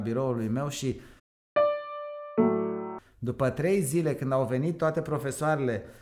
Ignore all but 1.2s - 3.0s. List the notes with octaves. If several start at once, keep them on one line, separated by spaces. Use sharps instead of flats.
D5
A2 F#3 A3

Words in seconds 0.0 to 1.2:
biroului meu și